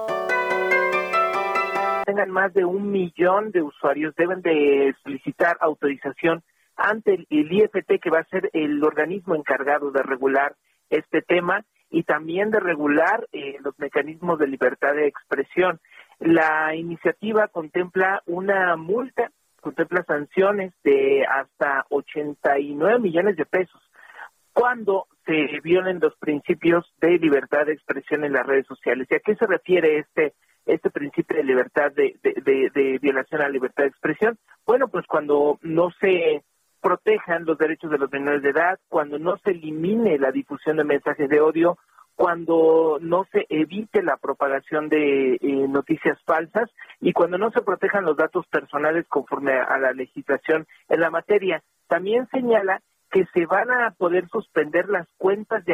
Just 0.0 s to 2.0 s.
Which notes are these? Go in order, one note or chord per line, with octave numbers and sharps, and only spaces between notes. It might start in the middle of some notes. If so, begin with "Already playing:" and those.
Already playing: A3
F#3 D5 D6
B4 B5
F#3 B4 B5
C5 C6
F#3 D5 D6
E5 E6
G3 D5 D6
E5 E6
G3 D5 D6